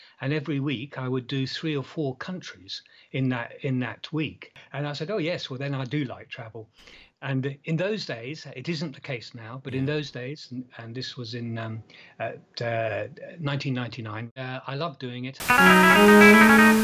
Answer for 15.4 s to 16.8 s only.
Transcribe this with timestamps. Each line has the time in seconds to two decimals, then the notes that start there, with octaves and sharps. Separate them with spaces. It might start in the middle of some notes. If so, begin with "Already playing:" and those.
15.50 B3
15.58 F#3 C#4
15.66 E4
15.70 D#4
15.83 E4
15.90 C#4
15.95 G#3 D#4
16.08 D#4
16.21 E4
16.32 A3 E4
16.41 D#4
16.49 C#4
16.59 D#4